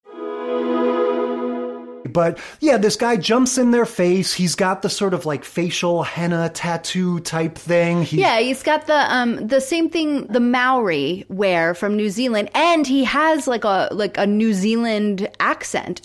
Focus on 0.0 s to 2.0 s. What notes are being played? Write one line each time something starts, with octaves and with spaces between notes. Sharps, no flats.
B3 E4 F4 G#4 B4